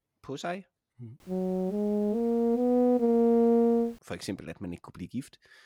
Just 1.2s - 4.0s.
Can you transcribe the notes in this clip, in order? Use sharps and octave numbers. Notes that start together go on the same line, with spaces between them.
F#3
G#3
A#3
B3
A#3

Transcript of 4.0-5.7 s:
for eksempel at man ikke kunne blive gift,